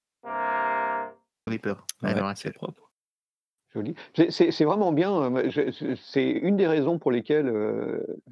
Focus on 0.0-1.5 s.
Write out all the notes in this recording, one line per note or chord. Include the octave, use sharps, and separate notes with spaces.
G2 C3 A#3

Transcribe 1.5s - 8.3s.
Reaper Ouais, c'est propre. C'est- vraiment bien. euh, C'est une des raisons pour lesquelles euh,